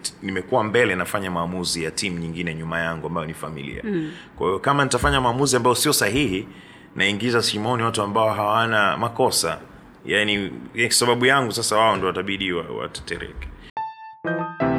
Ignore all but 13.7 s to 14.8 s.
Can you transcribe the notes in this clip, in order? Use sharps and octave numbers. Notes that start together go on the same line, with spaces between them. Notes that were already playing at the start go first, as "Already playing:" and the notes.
A5
E3 F3 D#5 G6
A5 D#6
D2 C3 E3 C4 E5